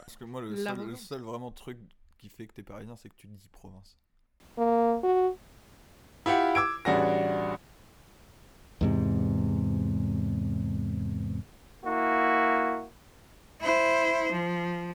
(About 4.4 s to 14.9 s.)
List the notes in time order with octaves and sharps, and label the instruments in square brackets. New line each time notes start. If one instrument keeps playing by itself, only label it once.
[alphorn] A#3
F#4
[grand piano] E4 F4 G4 F#5
D6 E6 G#6 D7
A1 G3 D4 F#4 G#4 A#6
[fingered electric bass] E2 G#2 C3
[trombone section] A#3 E4 F#4
[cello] E4 C5
F3